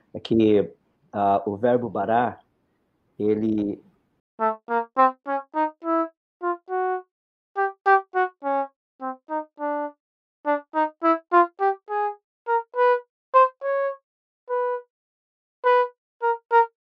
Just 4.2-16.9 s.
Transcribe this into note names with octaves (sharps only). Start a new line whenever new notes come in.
A3
A#3
C4
C#4
D#4
E4
F4
F#4
G4
G4
F#4
C#4
C4
D#4
D4
D4
D#4
E4
F4
G4
G#4
A#4
B4
C5
C#5
B4
B4
A#4
A#4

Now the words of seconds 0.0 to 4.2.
é que o verbo barar, ele